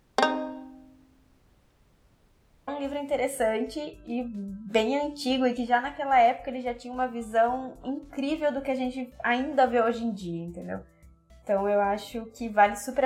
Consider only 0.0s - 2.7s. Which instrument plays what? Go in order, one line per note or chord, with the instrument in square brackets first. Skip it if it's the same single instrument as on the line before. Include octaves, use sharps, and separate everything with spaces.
[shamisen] C4 D#4